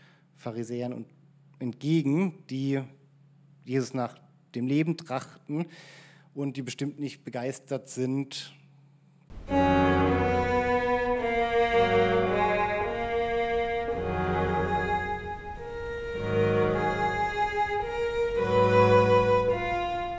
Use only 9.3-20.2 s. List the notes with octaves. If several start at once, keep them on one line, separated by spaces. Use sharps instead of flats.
F2 D#3 F#3 C#4
B3
A#3
G#2 F#3
G#3
A#3
F2 D#3 F#3 G#4
A#4
G#2 D#3 F#3
G#4
A#4
G#2 F#3 B4
F4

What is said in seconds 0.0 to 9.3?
Pharisäern entgegen, die Jesus nach dem Leben trachten und die bestimmt nicht begeistert sind,